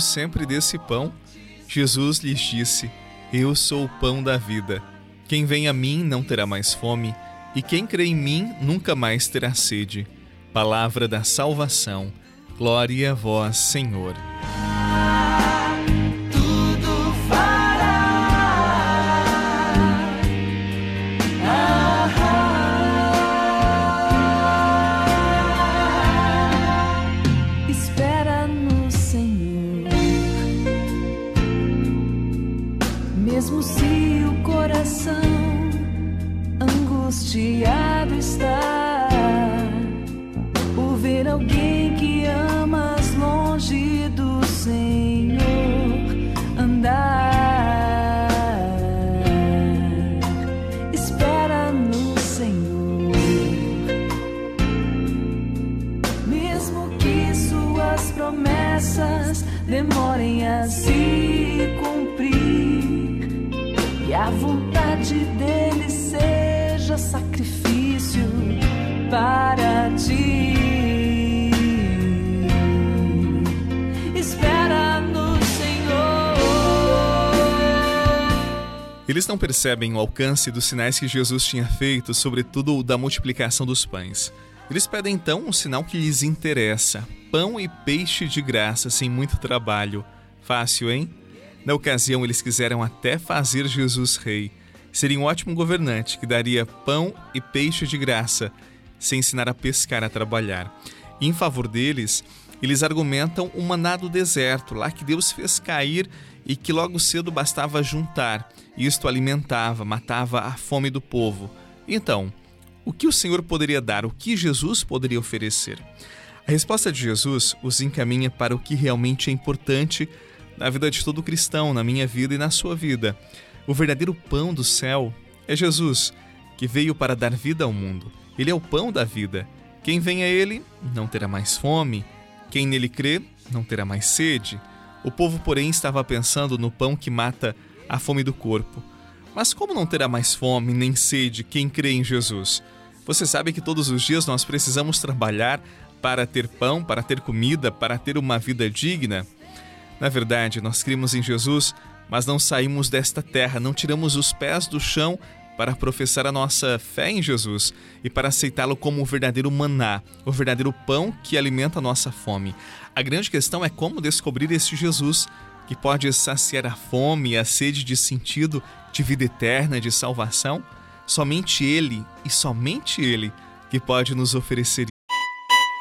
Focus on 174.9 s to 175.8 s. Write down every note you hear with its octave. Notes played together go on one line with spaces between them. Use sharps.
B5
B5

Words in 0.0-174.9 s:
sempre desse pão. Jesus lhes disse: Eu sou o pão da vida. Quem vem a mim não terá mais fome, e quem crê em mim nunca mais terá sede. Palavra da salvação. Glória a vós, Senhor. mesmo se o coração angustiado está por ver alguém Senhor andar. Espera no Senhor, mesmo que suas promessas demorem a se cumprir a vontade dele seja sacrifício para ti. Eles não percebem o alcance dos sinais que Jesus tinha feito, sobretudo o da multiplicação dos pães. Eles pedem então um sinal que lhes interessa: pão e peixe de graça, sem muito trabalho. Fácil, hein? Na ocasião, eles quiseram até fazer Jesus rei. Seria um ótimo governante que daria pão e peixe de graça, sem ensinar a pescar a trabalhar. E em favor deles, eles argumentam o maná do deserto, lá que Deus fez cair e que logo cedo bastava juntar. Isto alimentava, matava a fome do povo. Então, o que o Senhor poderia dar? O que Jesus poderia oferecer? A resposta de Jesus os encaminha para o que realmente é importante na vida de todo cristão, na minha vida e na sua vida. O verdadeiro pão do céu é Jesus, que veio para dar vida ao mundo. Ele é o pão da vida. Quem vem a ele não terá mais fome, quem nele crê não terá mais sede. O povo, porém, estava pensando no pão que mata a fome do corpo. Mas como não terá mais fome nem sede quem crê em Jesus? Você sabe que todos os dias nós precisamos trabalhar para ter pão, para ter comida, para ter uma vida digna. Na verdade, nós cremos em Jesus, mas não saímos desta terra, não tiramos os pés do chão para professar a nossa fé em Jesus e para aceitá-lo como o verdadeiro maná, o verdadeiro pão que alimenta a nossa fome. A grande questão é como descobrir este Jesus que pode saciar a fome e a sede de sentido, de vida eterna, de salvação. Somente Ele e somente Ele que pode nos oferecer